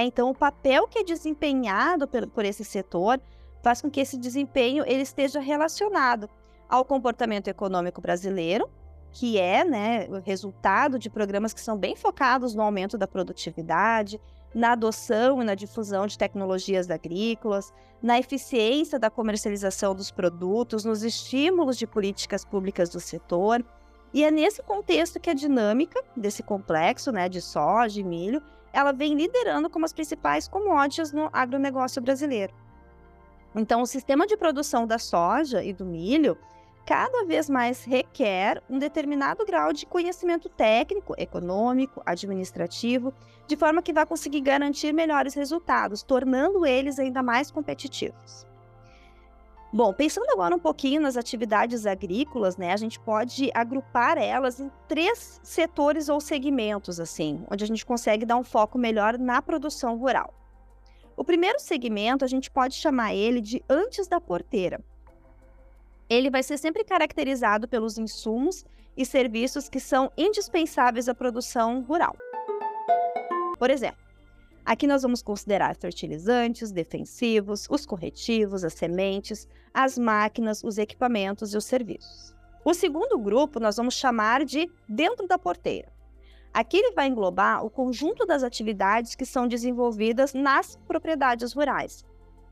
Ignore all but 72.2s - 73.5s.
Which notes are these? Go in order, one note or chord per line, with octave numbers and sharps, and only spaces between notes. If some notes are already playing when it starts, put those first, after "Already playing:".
Already playing: B4
A5
G#4
A5
B4 F5
F#5
F4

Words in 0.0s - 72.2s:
Então, o papel que é desempenhado por, por esse setor faz com que esse desempenho ele esteja relacionado ao comportamento econômico brasileiro, que é né, resultado de programas que são bem focados no aumento da produtividade, na adoção e na difusão de tecnologias agrícolas, na eficiência da comercialização dos produtos, nos estímulos de políticas públicas do setor. E é nesse contexto que a dinâmica desse complexo né, de soja e milho, ela vem liderando como as principais commodities no agronegócio brasileiro. Então, o sistema de produção da soja e do milho cada vez mais requer um determinado grau de conhecimento técnico, econômico, administrativo, de forma que vai conseguir garantir melhores resultados, tornando eles ainda mais competitivos. Bom, pensando agora um pouquinho nas atividades agrícolas, né, a gente pode agrupar elas em três setores ou segmentos, assim, onde a gente consegue dar um foco melhor na produção rural. O primeiro segmento a gente pode chamar ele de antes da porteira, ele vai ser sempre caracterizado pelos insumos e serviços que são indispensáveis à produção rural.